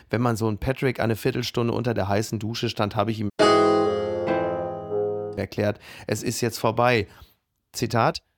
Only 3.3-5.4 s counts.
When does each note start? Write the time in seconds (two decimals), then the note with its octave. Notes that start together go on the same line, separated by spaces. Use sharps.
3.39 G#2 E3 G#3 C4 F#4 G#4
3.85 F2
4.27 E3 C4
4.89 G#2